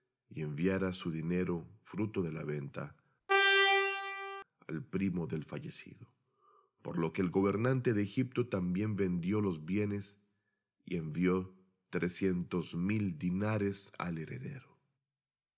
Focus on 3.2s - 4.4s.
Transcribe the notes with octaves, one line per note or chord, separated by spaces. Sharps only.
G4